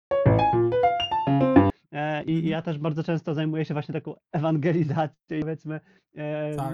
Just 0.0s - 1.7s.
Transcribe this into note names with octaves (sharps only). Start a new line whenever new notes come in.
C#5
A1
G#5
A#2
B4
F5
F7
A5
C#3
C4
G2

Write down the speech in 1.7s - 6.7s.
E, I Mhm. ja też bardzo często zajmuję się właśnie taką ewangelizacją, i powiedzmy, e, Tak.